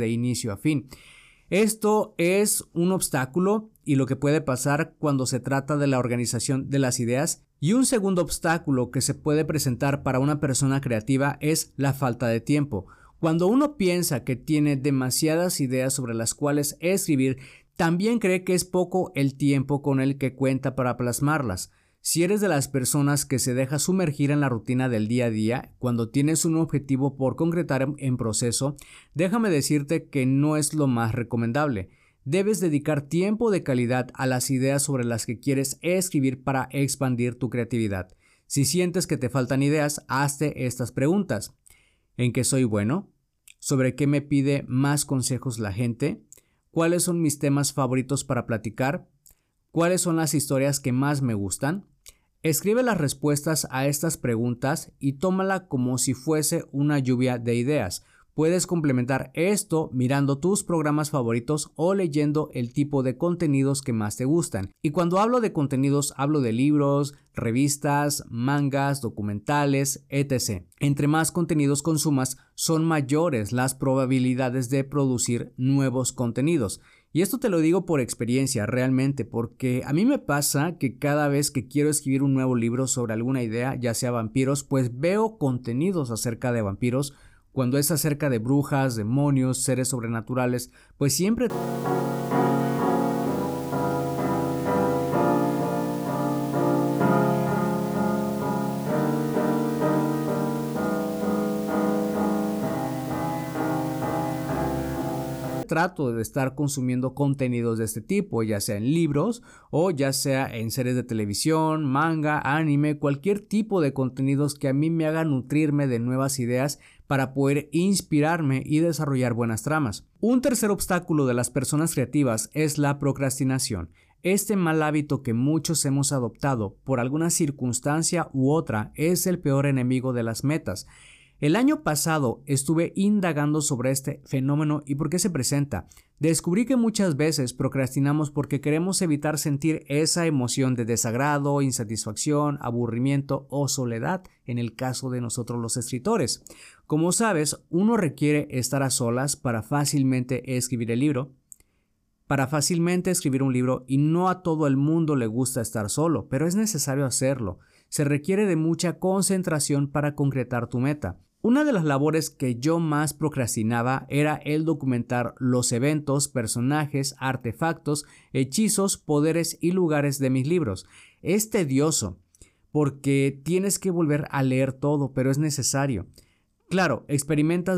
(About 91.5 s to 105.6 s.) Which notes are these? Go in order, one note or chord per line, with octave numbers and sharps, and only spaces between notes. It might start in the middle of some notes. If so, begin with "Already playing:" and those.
Already playing: C#3 F3 A#3 C#4 F#4
C#3 F3 A#3 C#4 F#4
C#3 F3 A#3 C#4 F#4
C#3 F3 A#3 C#4 F#4
F2 C#3 E3 G3 B3
F2 C#3 E3 G3 B3
F2 C#3 E3 G3 B3
F2 C#3 E3 G3 B3
C#3 F3 A#3 D4 F4
C#3 F3 A#3 D4 F4
C#3 F3 A#3 D4 F4
C#3 F3 A#3 D4 F4
F#2 C#3 F3 G#3
F#2 C#3 F3 G#3
F#2 C#3 F3 G#3
F#2 C#3 F3 G#3
D3 G3 A#3 D#4
D3 G3 A#3 D#4
D3 G3 A#3 D#4
D3 G3 A#3 D#4
F#2 D#3 G#3 B3
F#2 D#3 G#3 B3
F#2 D#3 G#3 B3
F#2 D#3 G#3 B3
E2 C3 D#3
E2 C3 D#3
E2 C3 D#3
E2 C3 D#3
C#2 C3 E3
C#2 C3 E3
C3 E3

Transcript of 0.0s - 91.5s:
de inicio a fin. Esto es un obstáculo y lo que puede pasar cuando se trata de la organización de las ideas. Y un segundo obstáculo que se puede presentar para una persona creativa es la falta de tiempo. Cuando uno piensa que tiene demasiadas ideas sobre las cuales escribir, también cree que es poco el tiempo con el que cuenta para plasmarlas. Si eres de las personas que se deja sumergir en la rutina del día a día, cuando tienes un objetivo por concretar en proceso, déjame decirte que no es lo más recomendable. Debes dedicar tiempo de calidad a las ideas sobre las que quieres escribir para expandir tu creatividad. Si sientes que te faltan ideas, hazte estas preguntas. ¿En qué soy bueno? ¿Sobre qué me pide más consejos la gente? ¿Cuáles son mis temas favoritos para platicar? ¿Cuáles son las historias que más me gustan? Escribe las respuestas a estas preguntas y tómala como si fuese una lluvia de ideas. Puedes complementar esto mirando tus programas favoritos o leyendo el tipo de contenidos que más te gustan. Y cuando hablo de contenidos hablo de libros, revistas, mangas, documentales, etc. Entre más contenidos consumas, son mayores las probabilidades de producir nuevos contenidos. Y esto te lo digo por experiencia realmente, porque a mí me pasa que cada vez que quiero escribir un nuevo libro sobre alguna idea, ya sea vampiros, pues veo contenidos acerca de vampiros cuando es acerca de brujas, demonios, seres sobrenaturales, pues siempre